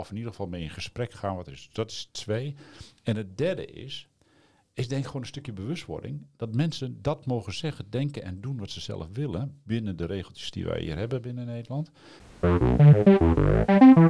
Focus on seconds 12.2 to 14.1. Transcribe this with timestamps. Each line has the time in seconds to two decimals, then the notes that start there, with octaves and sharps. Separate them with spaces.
12.43 F2
12.61 B1
12.79 D3
12.93 G#2
13.06 G3
13.20 E2
13.36 G1
13.52 A1
13.68 G3
13.81 C4
13.96 E3